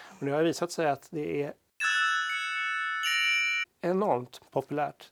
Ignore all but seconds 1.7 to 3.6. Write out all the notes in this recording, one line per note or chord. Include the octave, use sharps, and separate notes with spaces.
E6 F#6 G#6 A6 E7
C#7
A#6 D7 F7 F#7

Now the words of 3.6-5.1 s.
enormt populärt.